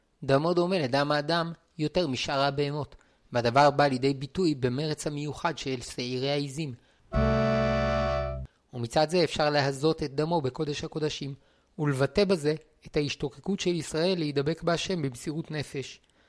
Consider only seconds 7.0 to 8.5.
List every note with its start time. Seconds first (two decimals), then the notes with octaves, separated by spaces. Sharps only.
7.14 C2 A3 F#4 D5 E5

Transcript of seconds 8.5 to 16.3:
ומצד זה אפשר להזות את דמו בקודש הקודשים, ולבטא בזה את ההשתוקקות של ישראל להידבק בהשם במסירות נפש.